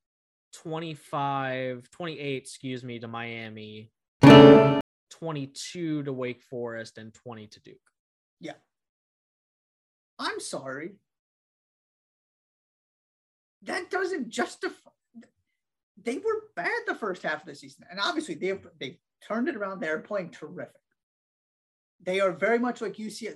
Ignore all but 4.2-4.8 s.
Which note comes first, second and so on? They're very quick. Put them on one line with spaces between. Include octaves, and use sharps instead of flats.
C#3 D4 A3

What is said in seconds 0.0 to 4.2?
25, 28, excuse me, to Miami,